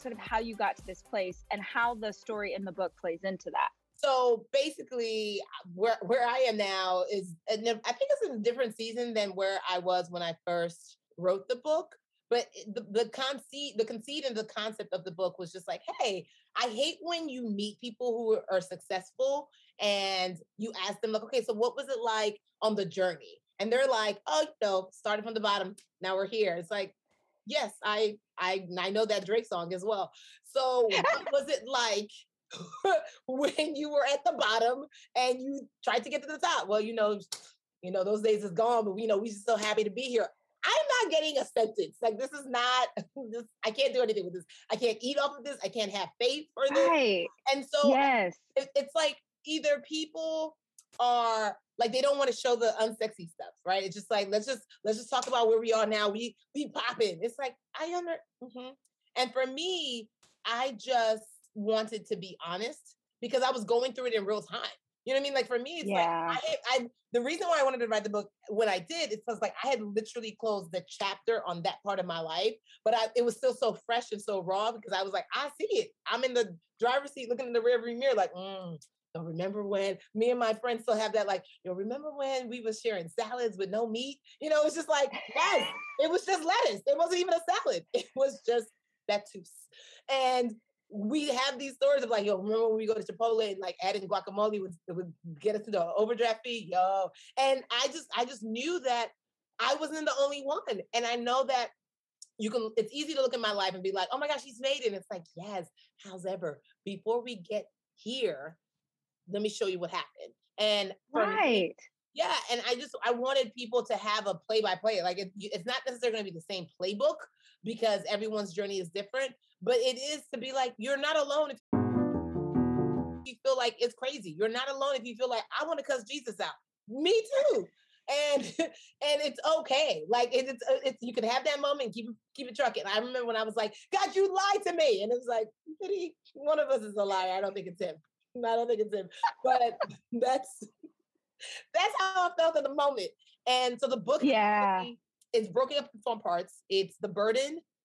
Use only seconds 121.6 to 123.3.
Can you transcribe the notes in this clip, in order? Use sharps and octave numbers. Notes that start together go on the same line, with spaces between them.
G#2 B2
F3 B3 D4
E2
D3 F3
E2 B2
D3 F3
E2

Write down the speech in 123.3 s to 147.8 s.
you feel like it's crazy. You're not alone if you feel like I want to cuss Jesus out. Me too. And and it's okay. Like it's uh, it's you can have that moment and keep keep it trucking. I remember when I was like, God, you lied to me, and it was like, one of us is a liar. I don't think it's him. I don't think it's him. But that's that's how I felt at the moment. And so the book yeah. is broken up into parts. It's the burden,